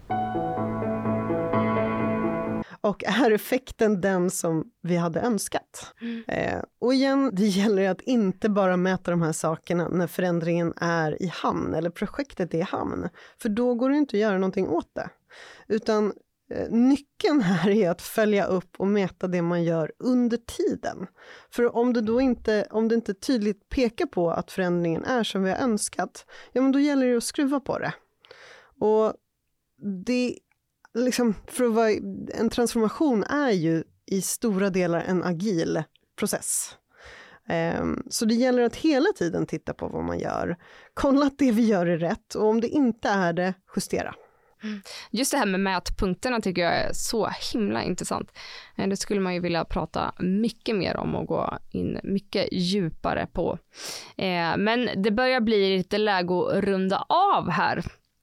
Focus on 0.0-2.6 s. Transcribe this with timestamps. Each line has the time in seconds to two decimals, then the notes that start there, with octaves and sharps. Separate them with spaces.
0.10 A2 F#5
0.35 E3
0.57 A2
0.82 A3
1.05 A2
1.29 E3
1.53 A2
1.76 A3
2.00 A2
2.23 E3
2.47 A2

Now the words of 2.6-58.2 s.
Och är effekten den som vi hade önskat? Mm. Eh, och igen, det gäller att inte bara mäta de här sakerna när förändringen är i hamn, eller projektet är i hamn. För då går det inte att göra någonting åt det. Utan Eh, nyckeln här är att följa upp och mäta det man gör under tiden. För om det då inte, om det inte tydligt pekar på att förändringen är som vi har önskat, ja men då gäller det att skruva på det. Och det, liksom, för att vara, en transformation är ju i stora delar en agil process. Ehm, så det gäller att hela tiden titta på vad man gör. Kolla att det vi gör är rätt och om det inte är det, justera. Just det här med mätpunkterna tycker jag är så himla intressant. Eh, det skulle man ju vilja prata mycket mer om och gå in mycket djupare på. Eh, men det börjar bli lite läge att runda av här.